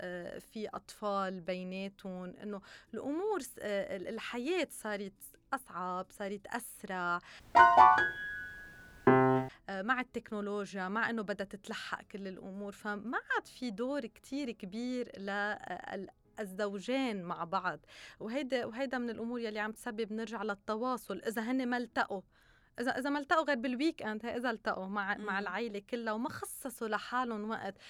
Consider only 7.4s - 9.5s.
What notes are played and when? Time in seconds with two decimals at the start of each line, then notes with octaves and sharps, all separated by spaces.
7.55 F5 A#5 C6 F#6
7.77 F#5 A5 B5 C#6 D6
7.98 G#6
9.07 C3